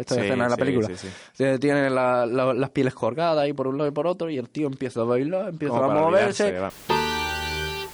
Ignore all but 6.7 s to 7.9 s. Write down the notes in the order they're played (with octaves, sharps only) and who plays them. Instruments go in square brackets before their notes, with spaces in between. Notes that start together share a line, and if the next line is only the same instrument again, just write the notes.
[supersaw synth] D#2 F#6 G6 [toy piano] F#4 A4 A#5 [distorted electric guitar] G4 [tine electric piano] A5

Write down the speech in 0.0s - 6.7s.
Esta Sí, escena de la sí, película. sí, Tiene la- la- las pieles colgadas ahí por un lado y por otro, y el tío empieza a bailar, empieza Como a moverse,